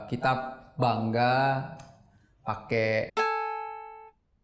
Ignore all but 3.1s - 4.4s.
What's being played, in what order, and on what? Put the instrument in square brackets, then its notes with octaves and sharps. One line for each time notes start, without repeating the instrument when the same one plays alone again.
[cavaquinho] A4 G#5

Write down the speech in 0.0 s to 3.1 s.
kita bangga pakai